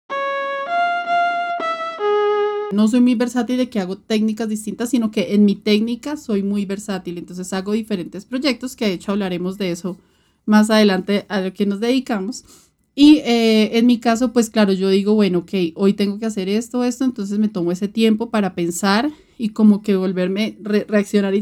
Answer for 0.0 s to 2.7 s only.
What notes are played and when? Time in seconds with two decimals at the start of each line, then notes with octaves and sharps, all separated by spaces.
0.10 C#5
0.68 F5
1.07 F5
1.60 E5
2.01 G#4